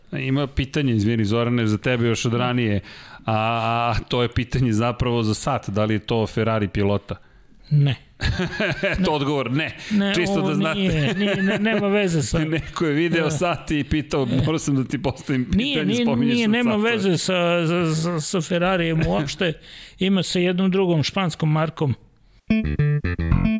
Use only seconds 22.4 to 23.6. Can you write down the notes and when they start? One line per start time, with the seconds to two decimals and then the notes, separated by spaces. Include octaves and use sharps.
22.50 A3
22.64 D2
22.79 D3
23.04 F2
23.19 E2
23.31 F1
23.44 A3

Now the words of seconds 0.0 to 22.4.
Ima pitanje, izvini Zorane, za tebe još od ranije, a, a to je pitanje zapravo za sat, da li je to Ferrari pilota? Ne. to odgovor, ne. ne Čisto da znate. Nije, nije, ne, nema veze sa... Neko je video da. sat i pitao, morao sam da ti postavim pitanje, nije, nije, nije, nema veze sa, sa, sa, sa Ferrarijem uopšte. Ima sa jednom drugom španskom markom.